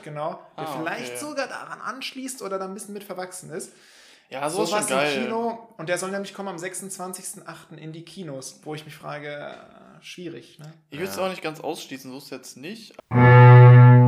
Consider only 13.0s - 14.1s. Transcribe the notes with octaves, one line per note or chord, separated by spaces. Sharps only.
B2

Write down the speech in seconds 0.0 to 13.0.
genau. Der Ah, vielleicht okay. sogar daran anschließt oder da ein bisschen mit verwachsen ist. Ja, so, So ist schon was im geil. Kino. Und der soll nämlich kommen am 26.08. in die Kinos, wo ich mich frage, äh, schwierig, ne? Ich würde es auch nicht ganz ausschließen, so ist es jetzt nicht.